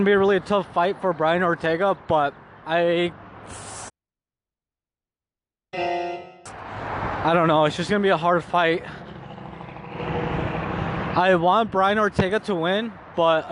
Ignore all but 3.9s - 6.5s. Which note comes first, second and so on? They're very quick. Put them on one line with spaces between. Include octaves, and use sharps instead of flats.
F#3 F3 F#2